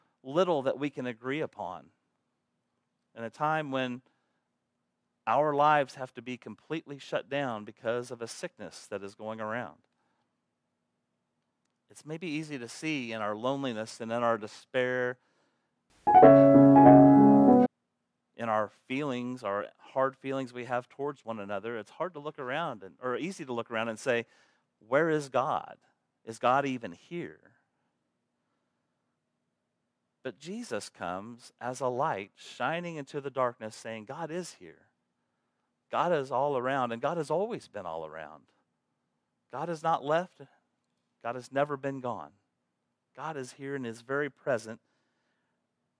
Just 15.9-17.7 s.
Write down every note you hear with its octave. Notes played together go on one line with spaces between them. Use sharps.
G#5
F#5
C#3 C#5 E5
C#3
G#5
C#3 D#5 F#5
G#3
B3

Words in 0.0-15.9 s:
little that we can agree upon. In a time when our lives have to be completely shut down because of a sickness that is going around. It's maybe easy to see in our loneliness and in our despair